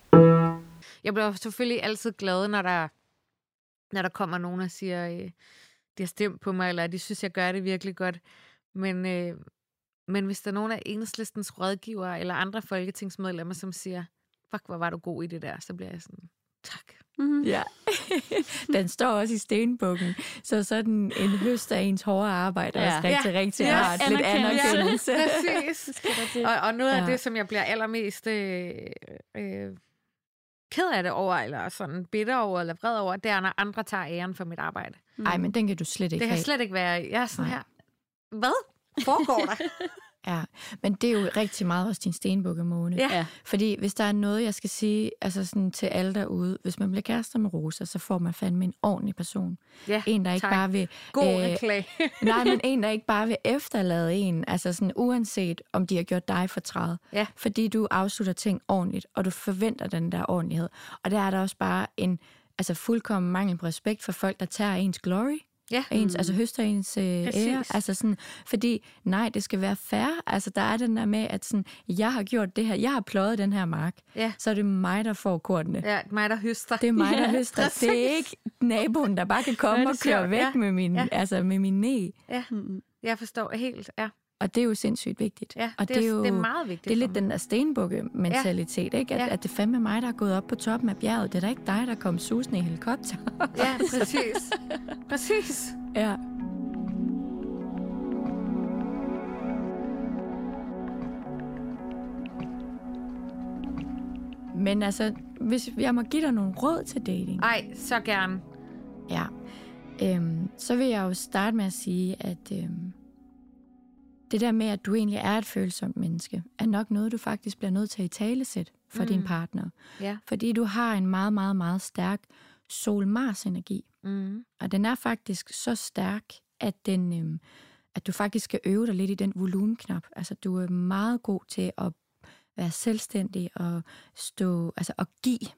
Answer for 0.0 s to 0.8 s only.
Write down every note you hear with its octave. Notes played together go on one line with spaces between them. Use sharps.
E3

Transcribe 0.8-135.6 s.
jeg bliver selvfølgelig altid glad, når der, når der kommer nogen og siger, øh, de har stemt på mig, eller de synes, jeg gør det virkelig godt. Men, øh, men hvis der er nogen af enhedslistens rådgivere eller andre folketingsmedlemmer, som siger, fuck, hvor var du god i det der, så bliver jeg sådan, tak. Mm. Ja. den står også i stenbukken, så sådan en høst af ens hårde arbejde er Ja. også rigtig, Ja. rigtig Ja. rart. Lidt Anerkendelse. anerkendelse. Præcis. Og, og noget af Ja. det, som jeg bliver allermest øh, øh, ked af det over, eller sådan bitter over, eller vred over, det er, når andre tager æren for mit arbejde. Ej, men den kan du slet ikke Det kan have. slet ikke være, jeg er sådan Nej. her, hvad foregår der? Ja, men det er jo rigtig meget også din stenbukkemåne. Ja. Ja. Fordi hvis der er noget, jeg skal sige altså sådan til alle derude, hvis man bliver kærester med Rosa, så får man fandme en ordentlig person. Ja, En, der ikke tak. bare vil... God øh, reklame. Nej, men en, der ikke bare vil efterlade en, altså sådan uanset om de har gjort dig fortræd. Ja. Fordi du afslutter ting ordentligt, og du forventer den der ordentlighed. Og der er der også bare en altså fuldkommen mangel på respekt for folk, der tager ens glory. Ja. Ens, altså høster ens øh, Præcis. ære. Altså sådan, fordi nej, det skal være fair. Altså der er den der med, at sådan, jeg har gjort det her, jeg har pløjet den her mark, Ja. så er det mig, der får kortene. Ja, mig, der høster. Det er mig, der Ja, høster. Det er ikke naboen, der bare kan komme Ja, og køre væk Ja. med min, Ja. altså med min næ. Ja, jeg forstår helt, ja. Og det er jo sindssygt vigtigt. Ja, og det er- jo, det er meget vigtigt Det er lidt den der stenbukke-mentalitet, ikke? At, Ja. at det fandme er mig, der er gået op på toppen af bjerget. Det er da ikke dig, der kom susende i helikopter. Ja, præcis. præcis. ja. Men altså, hvis jeg må give dig nogle råd til dating, Ej, så gerne. Ja. Øhm, så vil jeg jo starte med at sige, at øhm, det der med, at du egentlig er et følsomt menneske, er nok noget, du faktisk bliver nødt til at i talesæt for mm. din partner. Ja. Fordi du har en meget, meget, meget stærk sol-mars-energi. Mm. Og den er faktisk så stærk, at, den, øhm, at du faktisk skal øve dig lidt i den volumenknap. Altså, du er meget god til at være selvstændig og stå, altså at give.